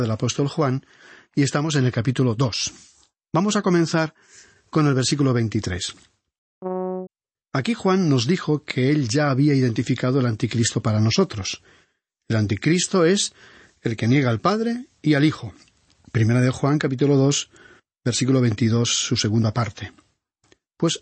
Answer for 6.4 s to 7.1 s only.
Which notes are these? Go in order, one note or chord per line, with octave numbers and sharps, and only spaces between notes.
F#3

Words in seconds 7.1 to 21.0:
Aquí Juan nos dijo que él ya había identificado el anticristo para nosotros. El anticristo es el que niega al Padre y al Hijo. Primera de Juan capítulo 2, versículo 22, su segunda parte. Pues